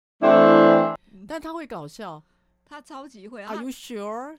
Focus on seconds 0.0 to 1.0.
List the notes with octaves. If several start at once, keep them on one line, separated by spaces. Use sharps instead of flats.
E3 A3 C4 D4 E4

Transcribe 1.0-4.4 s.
嗯、但他会搞笑。他超级会。Are you sure？